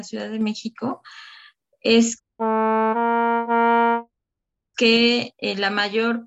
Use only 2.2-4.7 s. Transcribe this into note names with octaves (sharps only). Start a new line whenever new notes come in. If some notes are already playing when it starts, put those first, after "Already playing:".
A3
A#3
A#3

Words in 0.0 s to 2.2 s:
Ciudad de México es